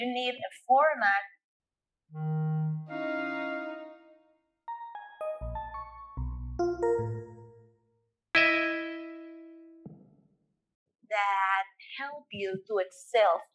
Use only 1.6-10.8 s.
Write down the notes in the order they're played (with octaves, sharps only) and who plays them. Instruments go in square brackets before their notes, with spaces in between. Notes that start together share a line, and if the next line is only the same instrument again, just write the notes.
[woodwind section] D#3
[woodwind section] C#4 E4 F5 [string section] D#4
[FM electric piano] A#5
G#5
D#5
A#1
A5
C#6
B1
F4
A#4
A2
[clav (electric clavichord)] E4 D#5 E5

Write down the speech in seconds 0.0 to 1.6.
you need a format